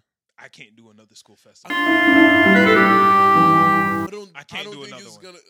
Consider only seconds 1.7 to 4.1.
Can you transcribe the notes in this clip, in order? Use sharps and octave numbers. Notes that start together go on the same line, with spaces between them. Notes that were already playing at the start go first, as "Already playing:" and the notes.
Already playing: D4 F4
E4
D4
E4
G3
B4
A4
G3 G4
E3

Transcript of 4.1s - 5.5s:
I don't. I I, can't don't do think another it's one. gonna.